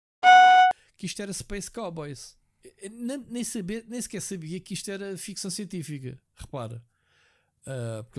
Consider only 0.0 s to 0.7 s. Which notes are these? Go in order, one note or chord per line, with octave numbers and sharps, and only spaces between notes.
F#5